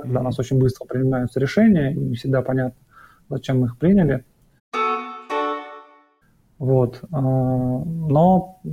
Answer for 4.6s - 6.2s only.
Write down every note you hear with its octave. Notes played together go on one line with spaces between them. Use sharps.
B3 F#4 A4
D4 F#4 A4